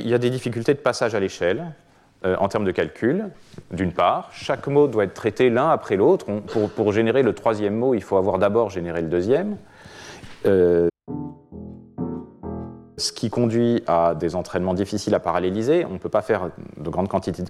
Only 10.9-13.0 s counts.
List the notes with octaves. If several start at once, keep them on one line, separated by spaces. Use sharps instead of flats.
E2 D3
E1
E2 C#3 F#3 A3
E1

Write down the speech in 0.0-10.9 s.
il y a des difficultés de passage à l'échelle. Euh, en termes de calcul, d'une part, chaque mot doit être traité l'un après l'autre. Pour, pour, générer le troisième mot, il faut avoir d'abord généré le deuxième. Euh,